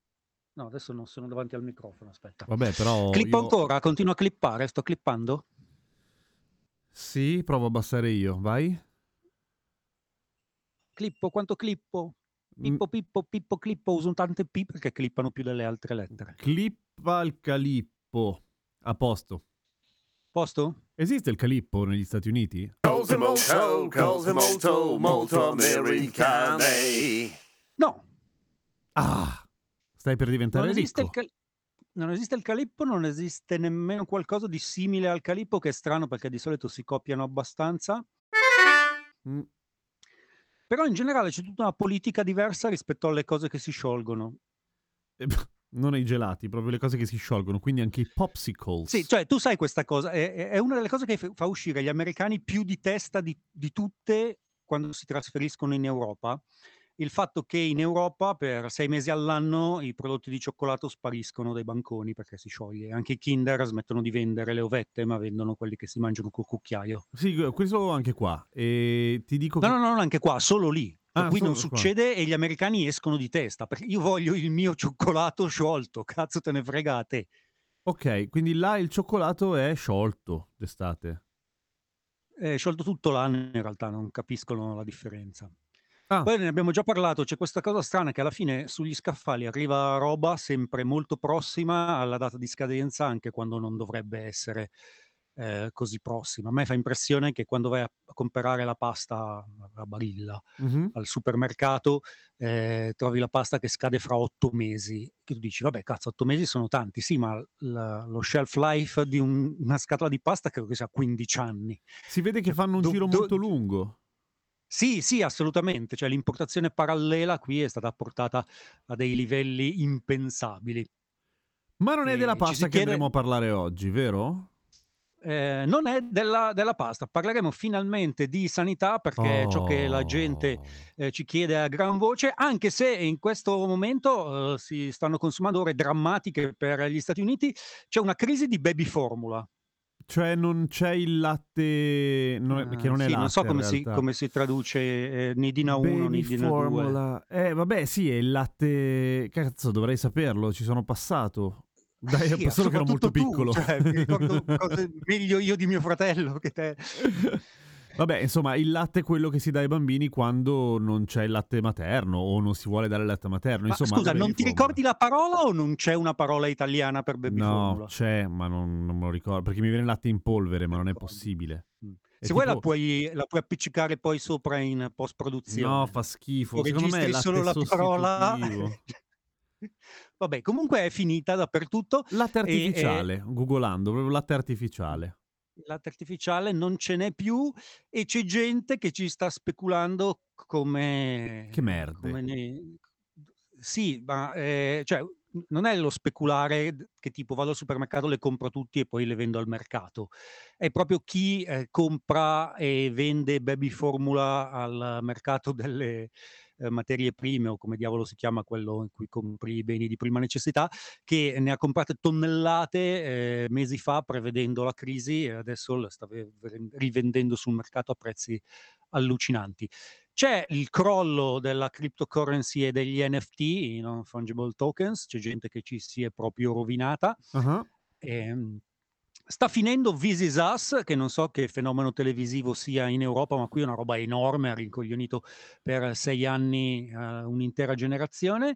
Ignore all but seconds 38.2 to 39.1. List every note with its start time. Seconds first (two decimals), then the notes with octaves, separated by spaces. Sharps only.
38.34 A4
38.42 C5
38.50 B4
38.58 F#4
38.66 D4